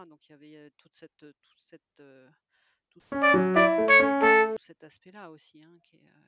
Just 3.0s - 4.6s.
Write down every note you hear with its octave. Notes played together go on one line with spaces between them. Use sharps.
C#4
D5
F#3
E4 D5
A3
C#5
C#4
A3 A4